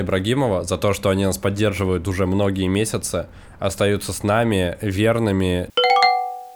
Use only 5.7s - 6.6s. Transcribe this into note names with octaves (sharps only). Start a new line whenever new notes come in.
B4
F#5
G5
D6
F#5